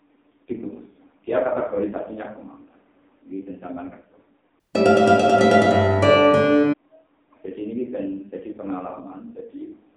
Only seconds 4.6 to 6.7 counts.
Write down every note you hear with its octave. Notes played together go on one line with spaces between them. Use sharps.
G3 E5
F5
E5
G3 F5
E5
F5
G3 E5
F5
E5
G2
D3 D5
D3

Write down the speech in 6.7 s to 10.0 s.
Jadi ini kan jadi pengalaman. Jadi